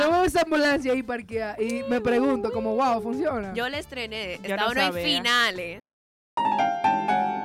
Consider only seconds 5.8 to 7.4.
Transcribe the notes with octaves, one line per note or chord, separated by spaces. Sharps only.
A#5
A5
G#5
F5 G5
G5 A5
F#5 G#5